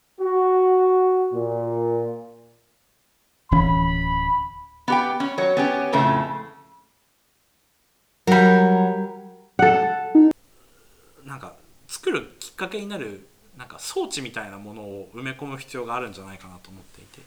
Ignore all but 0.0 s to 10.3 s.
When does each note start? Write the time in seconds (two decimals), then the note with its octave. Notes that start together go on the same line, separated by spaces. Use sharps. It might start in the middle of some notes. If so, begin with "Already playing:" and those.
0.20 F#4
1.32 A#2
3.51 D1 E3 C#4 B5
4.88 B3 G4 G5
5.20 C#4
5.38 F#3 C#5
5.57 B3 C#4 G4
5.93 F2 A2 C#3 A3
8.27 F#3 G3 A#4
9.59 A4 F#5
10.15 D#4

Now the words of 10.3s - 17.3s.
うなんか作るきっかけになるなんか装置みたいなものを埋め込む必要があるんじゃないかなと思っていて。